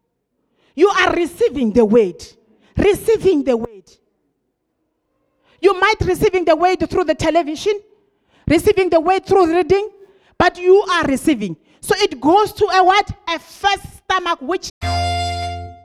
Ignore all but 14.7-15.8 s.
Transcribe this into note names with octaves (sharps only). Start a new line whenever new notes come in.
F2 F5